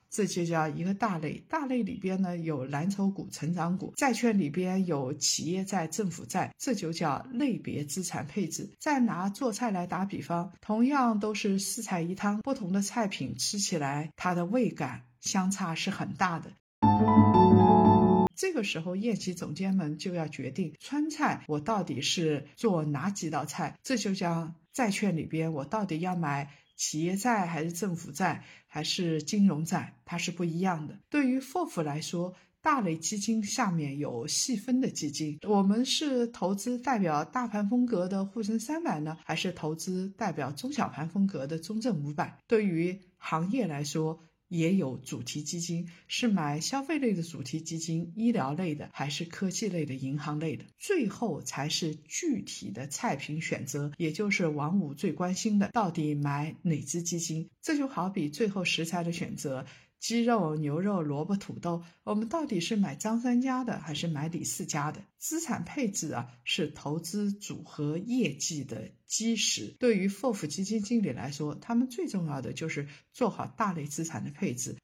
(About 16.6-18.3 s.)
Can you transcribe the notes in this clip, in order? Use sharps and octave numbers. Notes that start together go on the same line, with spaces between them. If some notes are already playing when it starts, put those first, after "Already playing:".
G#2 A5
A3
B5
G#2
F#3 A5
G#2
G#5
A3
G#2 A5
F#3